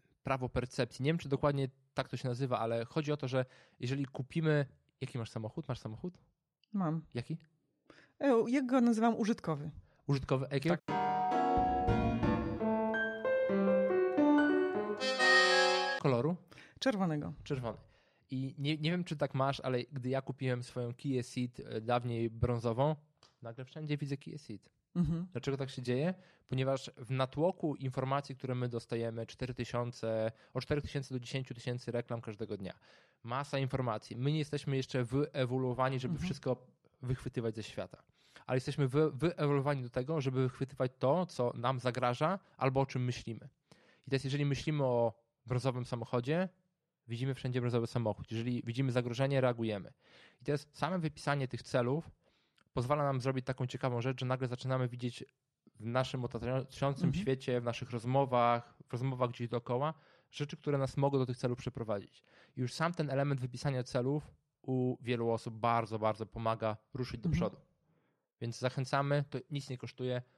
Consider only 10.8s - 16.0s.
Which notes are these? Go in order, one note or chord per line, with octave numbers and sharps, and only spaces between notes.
D#3 G3 G#3 F#5 A#5
B3 C#4 E4 F4 A#4 F#5
F#3
D#1 A2 C#3 F4 A#4 D#5
D1 G2 F3 E4 B4
A3
G6
C5
G3
C5
F#4
D4
F#6
F#4
G#3
C4
F#3 C4 D#5
G#5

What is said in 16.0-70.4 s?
koloru? Czerwonego. Czerwony. I nie, nie wiem, czy tak masz, ale gdy ja kupiłem swoją Kia Ceed e, dawniej brązową, nagle wszędzie widzę Kia Ceed. Mhm. Dlaczego tak się dzieje? Ponieważ w natłoku informacji, które my dostajemy, 4000, od 4000 do 10 tysięcy reklam każdego dnia, masa informacji. My nie jesteśmy jeszcze wyewoluowani, żeby mhm. wszystko wychwytywać ze świata. Ale jesteśmy wy, wyewoluowani do tego, żeby wychwytywać to, co nam zagraża albo o czym myślimy. I teraz, jeżeli myślimy o brązowym samochodzie, widzimy wszędzie brązowy samochód. Jeżeli widzimy zagrożenie, reagujemy. I teraz same wypisanie tych celów pozwala nam zrobić taką ciekawą rzecz, że nagle zaczynamy widzieć w naszym otaczającym mhm. świecie, w naszych rozmowach, w rozmowach gdzieś dookoła, rzeczy, które nas mogą do tych celów przeprowadzić. I już sam ten element wypisania celów u wielu osób bardzo, bardzo pomaga ruszyć do mhm. przodu. Więc zachęcamy, to nic nie kosztuje,